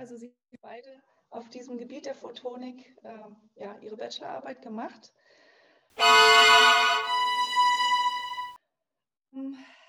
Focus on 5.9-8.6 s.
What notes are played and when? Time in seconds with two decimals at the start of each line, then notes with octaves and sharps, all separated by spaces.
6.01 A4 F5 B5 C#6 D#6 F#6
7.05 B5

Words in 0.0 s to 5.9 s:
Also Sie beide auf diesem Gebiet der Photonik äh, ja, Ihre Bachelorarbeit gemacht.